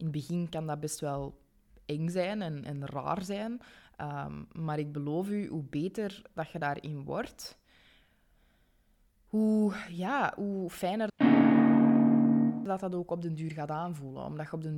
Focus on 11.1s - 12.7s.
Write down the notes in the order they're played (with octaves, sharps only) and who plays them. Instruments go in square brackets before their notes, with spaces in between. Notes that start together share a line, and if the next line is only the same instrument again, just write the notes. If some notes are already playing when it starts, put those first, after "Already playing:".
[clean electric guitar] D3 A#3 C#4 D#4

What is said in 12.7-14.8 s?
dat dat ook op den duur gaat aanvoelen. Omdat je op den